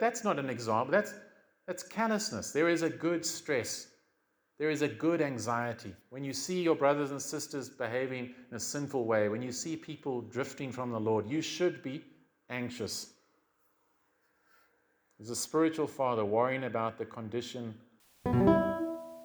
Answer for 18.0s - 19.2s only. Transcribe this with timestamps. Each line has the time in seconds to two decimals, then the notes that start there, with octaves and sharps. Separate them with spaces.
18.26 B3
18.33 B2
18.40 G3
18.47 E4